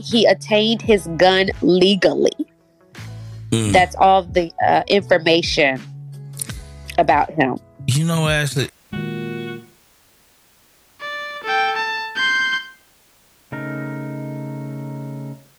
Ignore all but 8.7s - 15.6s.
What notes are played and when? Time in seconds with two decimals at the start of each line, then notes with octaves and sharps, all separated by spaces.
8.93 A#2 D#3 G#3 F#4
11.01 D5
11.44 A4 G5
11.76 A5
12.16 C6 G6
13.52 C#3 A3 D#4 A#4